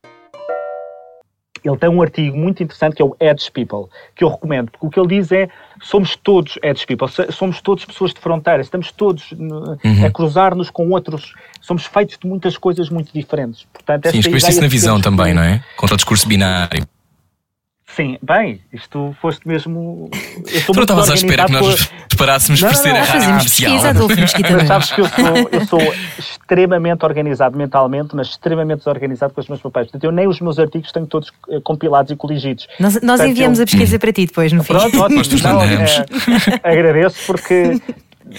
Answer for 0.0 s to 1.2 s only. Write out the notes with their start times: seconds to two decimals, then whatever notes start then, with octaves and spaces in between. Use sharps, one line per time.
0.04 D#4 F4 A#4
0.34 D5 B5 C6
0.49 B4 E5 F#5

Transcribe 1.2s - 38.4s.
ele tem um artigo muito interessante que é o Edge People, que eu recomendo, porque o que ele diz é somos todos Edge People, somos todos pessoas de fronteira, estamos todos uhum. a cruzar-nos com outros, somos feitos de muitas coisas muito diferentes. Portanto, Sim, escreveste isso na visão também, não é? Contra o discurso binário. Sim, bem, isto foste mesmo. Tu não estavas à espera que nós preparássemos por ser a rádio comercial. Mas sabes que eu sou, eu sou extremamente organizado mentalmente, mas extremamente desorganizado com os meus papéis. Portanto, eu nem os meus artigos tenho todos eh, compilados e coligidos. Nós, nós Portanto, enviamos eu... a pesquisa para ti depois, no fim. Pronto, ótimo. Não, é, agradeço porque